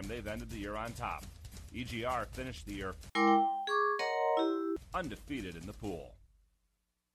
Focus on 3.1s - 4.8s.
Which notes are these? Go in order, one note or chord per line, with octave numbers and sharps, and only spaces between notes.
G#3 E4 A#4 G5 C6 D6
G5
G#4 C#6 D6
A#4 C#5 D#5 F#5 A#5 C6
E4 G4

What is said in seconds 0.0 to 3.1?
they've ended the year on top. EGR finished the year